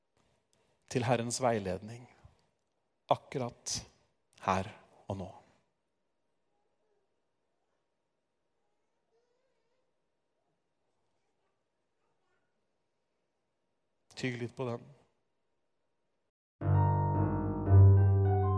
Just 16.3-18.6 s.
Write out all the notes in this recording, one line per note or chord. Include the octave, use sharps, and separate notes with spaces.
G1
A#5
G#1
G2
G4
F#5
C6